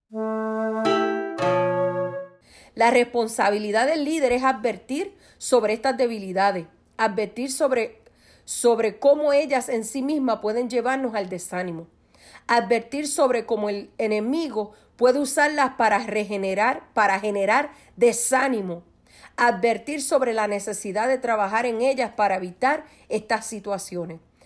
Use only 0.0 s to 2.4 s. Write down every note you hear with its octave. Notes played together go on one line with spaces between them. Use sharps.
A3
E4 G4
B2 F3 C#5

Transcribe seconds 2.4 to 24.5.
La responsabilidad del líder es advertir sobre estas debilidades, advertir sobre, sobre cómo ellas en sí mismas pueden llevarnos al desánimo, advertir sobre cómo el enemigo puede usarlas para regenerar, para generar desánimo, advertir sobre la necesidad de trabajar en ellas para evitar estas situaciones,